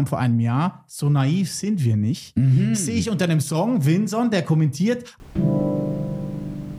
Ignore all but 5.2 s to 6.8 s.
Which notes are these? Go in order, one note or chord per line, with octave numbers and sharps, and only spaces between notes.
B2 D3 D#3 F3 G3 E4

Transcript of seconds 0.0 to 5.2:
vor einem Jahr, So naiv sind wir nicht, sehe ich unter dem Song Vinson, der kommentiert,